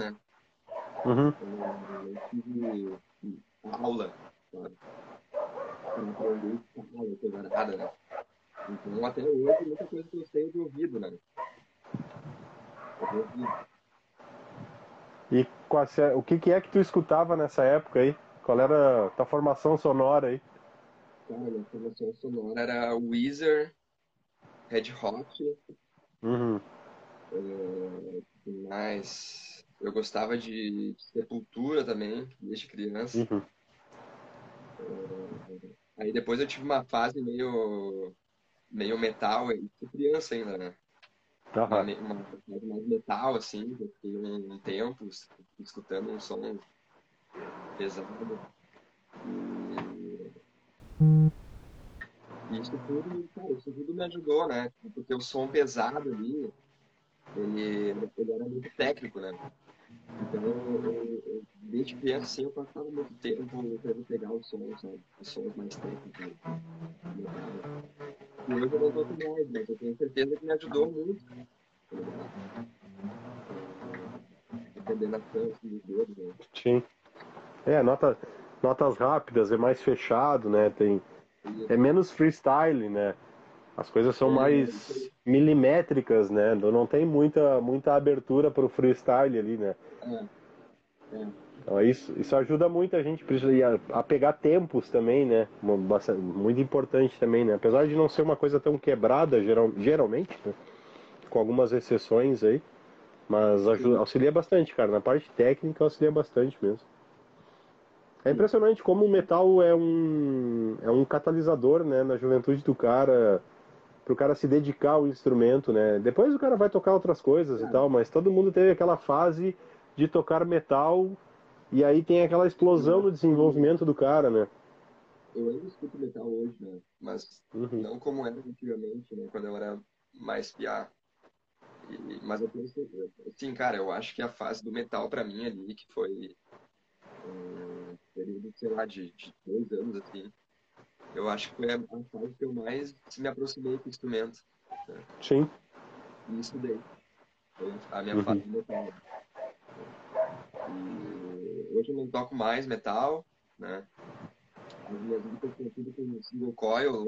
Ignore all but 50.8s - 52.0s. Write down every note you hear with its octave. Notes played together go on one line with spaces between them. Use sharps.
D#3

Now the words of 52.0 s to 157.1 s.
e isso tudo, cara, isso tudo me ajudou, né? Porque o som pesado ali, ele, ele era muito técnico, né? Então, eu, eu, eu, desde criança, assim, eu passava muito tempo tentando pegar os sons, sabe? Os sons mais técnicos. E hoje eu não toco mais, mas eu tenho certeza que me ajudou muito. Coordenação, assim, dos dedos, né? Sim. É, nota, notas rápidas, é mais fechado, né? Tem, é menos freestyle, né? As coisas são mais milimétricas, né? Não tem muita, muita abertura para o freestyle ali, né? É. É. Então, isso, isso ajuda muito a gente a, a pegar tempos também, né? Bastante, muito importante também, né? Apesar de não ser uma coisa tão quebrada, geral, geralmente, né? com algumas exceções aí, mas ajuda, auxilia bastante, cara. Na parte técnica, auxilia bastante mesmo. É impressionante como o metal é um, é um catalisador, né? Na juventude do cara pro cara se dedicar ao instrumento, né? Depois o cara vai tocar outras coisas e tal, mas todo mundo teve aquela fase de tocar metal e aí tem aquela explosão no desenvolvimento do cara, né? Eu ainda escuto metal hoje, né? Mas Uhum. não como era antigamente, né? Quando eu era mais piá. E- mas eu penso, assim, cara, eu acho que a fase do metal pra mim ali, que foi um período, sei lá, de, de dois anos, assim, eu acho que foi a, fase que eu mais me aproximei com o instrumento. Sim. E estudei. Foi a minha Uhum. fase de metal. E hoje eu não toco mais metal, né? As minhas músicas estão tudo com single coil